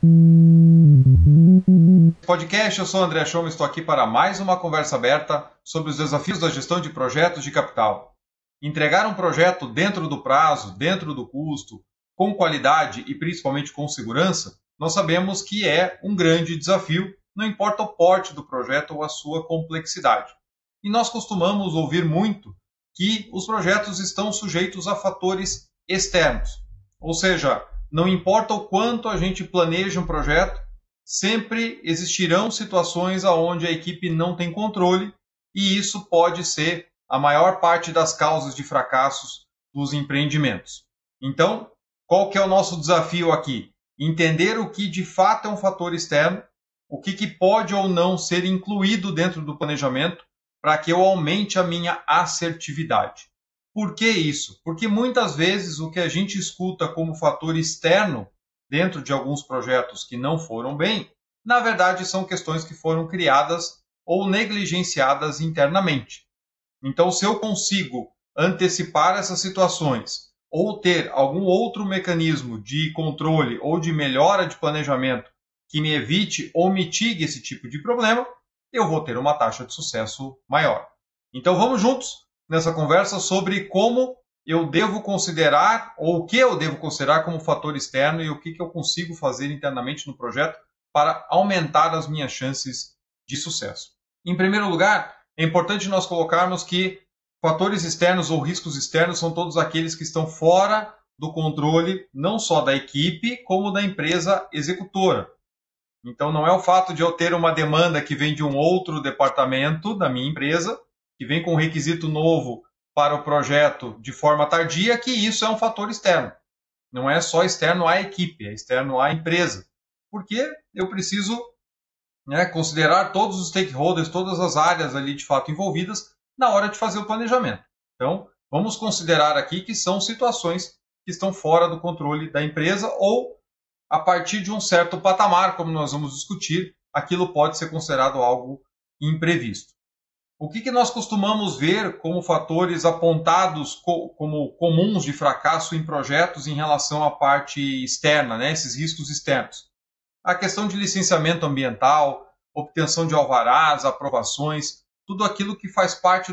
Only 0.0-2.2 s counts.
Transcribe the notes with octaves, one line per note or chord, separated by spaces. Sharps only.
E3
D3
C3
C3
E2
D3
E3
F#3
F#3
E3
F#3
E3